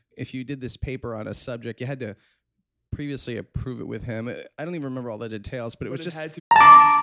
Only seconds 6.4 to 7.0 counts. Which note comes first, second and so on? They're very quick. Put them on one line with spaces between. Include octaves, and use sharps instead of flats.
A#5 A5 D6